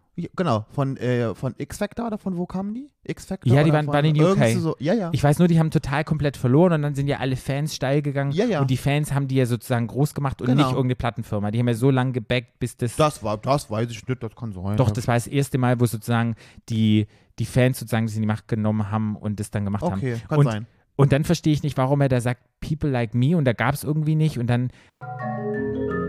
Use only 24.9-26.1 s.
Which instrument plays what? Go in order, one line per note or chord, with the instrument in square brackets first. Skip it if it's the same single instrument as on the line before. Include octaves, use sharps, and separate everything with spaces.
[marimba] B2 D3 F#5 F6
A3 D5 D#5 F#5 C#6 A#6
G#4
E2 A#2 C4 G#4 A6
C4 G#4 A#4 C5
D3 F3 G4 G#4 D#6 A6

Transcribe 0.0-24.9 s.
Ja, genau, von, äh, von X-Factor oder von wo kamen die? X-Factor? Ja, die waren- von, waren in UK. So, ja, ja. Ich weiß nur, die haben total komplett verloren und dann sind ja alle Fans steil gegangen. Ja, ja. Und die Fans haben die ja sozusagen groß gemacht und Genau. nicht irgendeine Plattenfirma. Die haben ja so lange gebackt, bis das. das war, das weiß ich nicht, das kann sein. doch, das war das erste Mal, wo sozusagen die, die Fans sozusagen das in die Macht genommen haben und das dann gemacht Okay, haben. kann und, sein. Und dann verstehe ich nicht, warum er da sagt, People like me und da gab es irgendwie nicht und dann